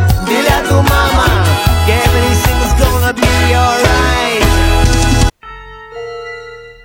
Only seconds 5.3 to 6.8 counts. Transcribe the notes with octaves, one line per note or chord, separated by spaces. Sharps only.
F#1 A4 A#5
D#1 A#4 F5 F6 B6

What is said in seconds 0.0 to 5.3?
dile a tu mamá, que everything's gonna be alright.